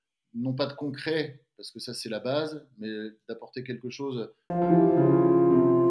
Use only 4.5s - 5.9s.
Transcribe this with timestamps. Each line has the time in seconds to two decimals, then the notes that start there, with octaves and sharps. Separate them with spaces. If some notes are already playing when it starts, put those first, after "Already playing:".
Already playing: F3
4.62 F3
4.69 E3 G4
4.97 C#3 F4
5.51 C3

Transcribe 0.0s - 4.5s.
non pas de concret, parce que ça c'est la base, mais d'apporter quelque chose